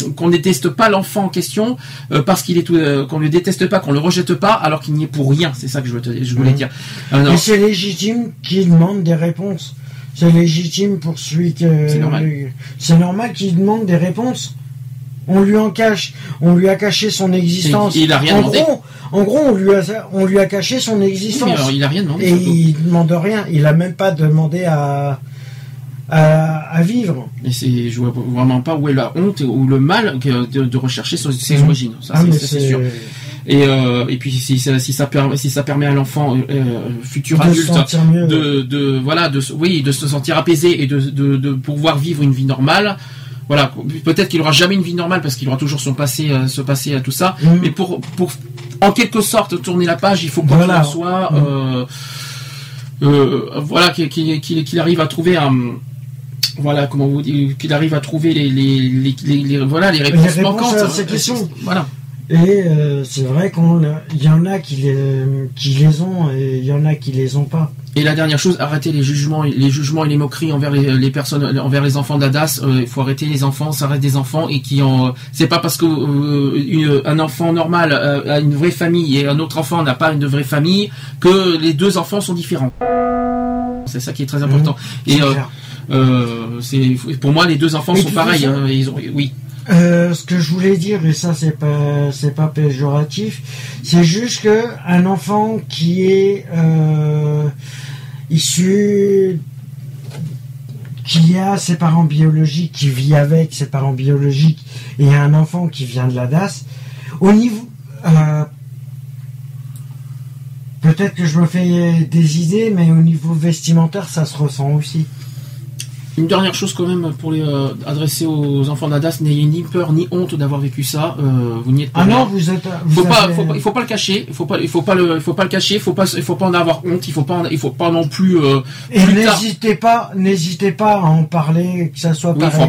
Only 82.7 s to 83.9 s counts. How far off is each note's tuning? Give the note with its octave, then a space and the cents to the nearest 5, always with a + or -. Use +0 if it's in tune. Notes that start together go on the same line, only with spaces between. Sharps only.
B3 +0 F5 -20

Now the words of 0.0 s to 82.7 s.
qu'on déteste pas l'enfant en question euh, parce qu'il est euh, qu'on le déteste pas, qu'on le rejette pas alors qu'il n'y est pour rien. C'est ça que je, veux te- je voulais Mhm. dire. Euh, non. Mais c'est légitime qu'il demande des réponses. C'est légitime pour celui que... C'est normal. C'est normal qu'il demande des réponses. On lui en cache. On lui a caché son existence. Il a rien en demandé. Gros, en gros, on lui a, on lui a caché son existence. alors, il a rien demandé. Et il demande rien. Il a même pas demandé à, à, à vivre. Et c'est je vois vraiment pas où est la honte ou le mal de, de rechercher son- ses Mhm. origines. Ça, Ah, c'est sûr. Et, euh, et puis si, ça- si ça permet si ça permet à l'enfant euh, euh, futur De adulte mieux. de, de voilà de se- oui de se sentir apaisé et de, de, de pouvoir vivre une vie normale voilà peut-être qu'il aura jamais une vie normale parce qu'il aura toujours son passé ce passé à tout ça Mhm. mais pour pour en quelque sorte tourner la page il faut quoi Voilà. soit euh, euh, voilà, qu'il arrive à trouver un, voilà, comment vous qu'il arrive à trouver les, les, les, les- les- voilà, les réponses, manquantes. à ces questions. Voilà. Et euh, c'est vrai qu'on a- il y en a qui les, qui les ont et il y en a qui les ont pas. Et la dernière chose, arrêtez les jugements, les jugements et les moqueries envers les, les personnes, envers les enfants d'Adas. Euh, Il faut arrêter les enfants, ça reste des enfants et qui en. C'est pas parce que euh, une- un enfant normal a une vraie famille et un autre enfant n'a pas une vraie famille que les deux enfants sont différents.